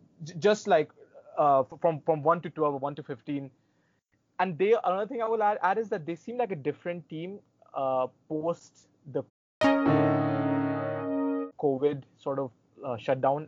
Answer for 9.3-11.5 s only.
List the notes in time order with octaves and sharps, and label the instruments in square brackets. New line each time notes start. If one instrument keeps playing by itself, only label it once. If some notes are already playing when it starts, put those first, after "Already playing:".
[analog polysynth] C#4 A#4 D#5 [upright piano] A#6
[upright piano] A2 D3 D#4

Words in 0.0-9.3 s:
j- just like uh, from from one to twelve or one to fifteen. And they another thing I will add, add is that they seem like a different team uh, post the